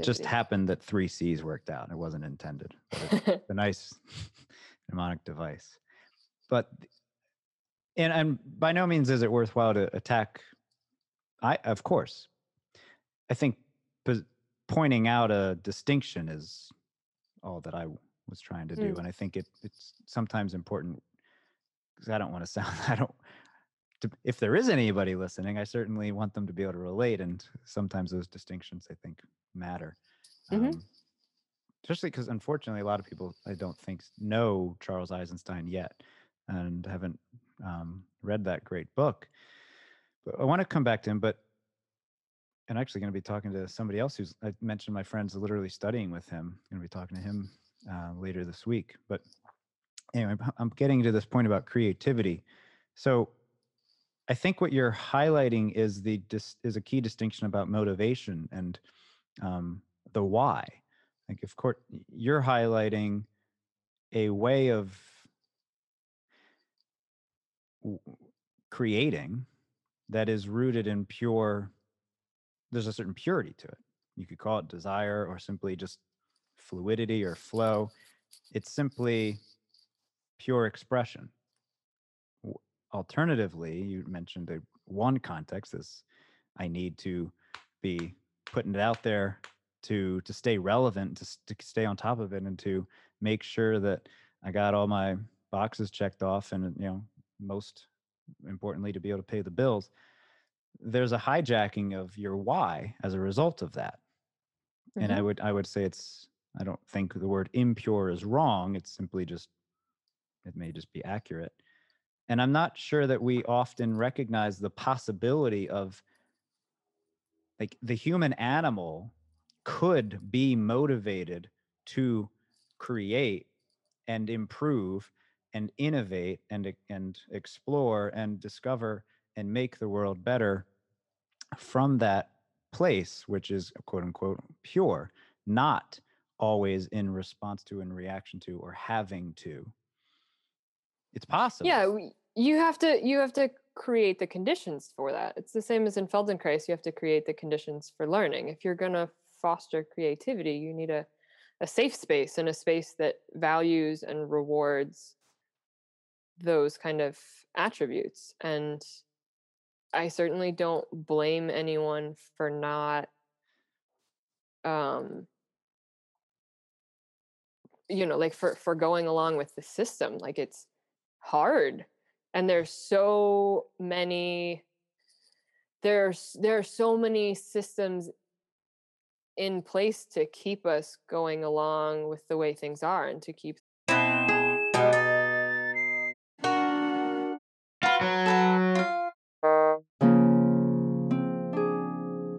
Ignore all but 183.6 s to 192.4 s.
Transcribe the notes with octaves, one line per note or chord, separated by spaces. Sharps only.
B2 C4 E4 E7
G#4
B2 G3 G#3 B3
D#4 A6
C7
D4 F#4 A#4 F#5
F4 F#4 B4
F#3
A4 B4 F#5
F4 F5
D#3
C#3 F3 A#3 F4
C4
D4 G#4